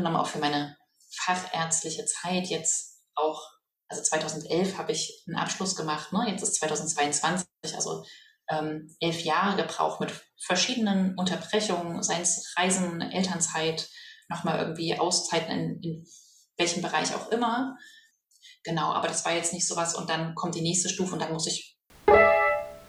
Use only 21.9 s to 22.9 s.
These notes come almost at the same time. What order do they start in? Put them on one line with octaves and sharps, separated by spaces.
G#4 D5 E5